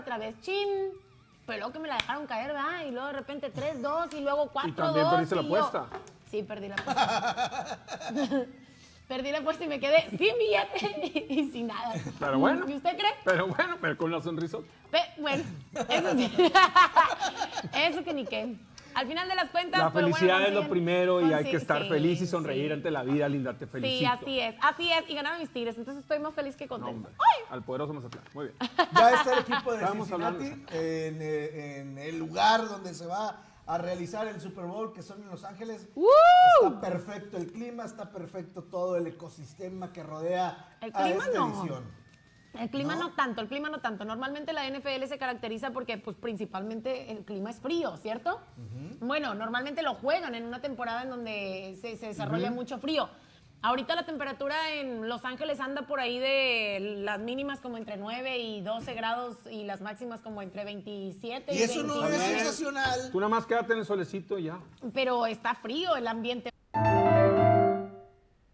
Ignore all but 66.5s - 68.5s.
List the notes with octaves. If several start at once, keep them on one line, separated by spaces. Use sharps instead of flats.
A2 A5
A5
G3
F5
A2 E5
D5
G3 E5
A2 F5
G3